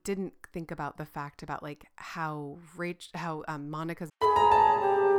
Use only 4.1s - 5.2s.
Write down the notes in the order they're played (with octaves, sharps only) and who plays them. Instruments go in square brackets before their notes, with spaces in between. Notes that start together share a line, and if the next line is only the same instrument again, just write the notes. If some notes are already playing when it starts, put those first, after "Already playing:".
[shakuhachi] G#4 A4 [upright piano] B5
[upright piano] A#5
A5
[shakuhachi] G4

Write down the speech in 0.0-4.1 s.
didn't think about the fact about like how Rach, how um, monica's